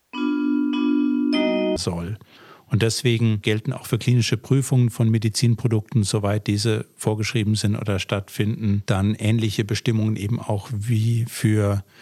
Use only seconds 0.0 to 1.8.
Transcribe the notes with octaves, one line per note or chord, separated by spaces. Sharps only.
B3 D4 F4
B3 D4 F4
G3 A#3 D#4 F#4 D#5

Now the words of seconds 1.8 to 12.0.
soll. Und deswegen gelten auch für klinische Prüfungen von Medizinprodukten, soweit diese vorgeschrieben sind oder stattfinden, dann ähnliche Bestimmungen eben auch wie für